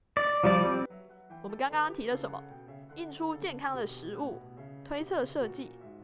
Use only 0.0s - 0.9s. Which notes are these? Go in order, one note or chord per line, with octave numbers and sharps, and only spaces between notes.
D5
F3 G3 D5
C4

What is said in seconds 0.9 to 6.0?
我们刚刚提了什么？印出健康的食物，推测设计，